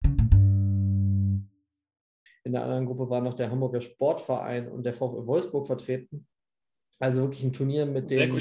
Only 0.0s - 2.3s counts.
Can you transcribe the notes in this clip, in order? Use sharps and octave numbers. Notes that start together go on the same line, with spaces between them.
C#3
A2
G2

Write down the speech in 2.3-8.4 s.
In der anderen Gruppe war noch der Hamburger Sportverein und der VfL Wolfsburg vertreten. Also wirklich ein Turnier mit den. Sehr gut.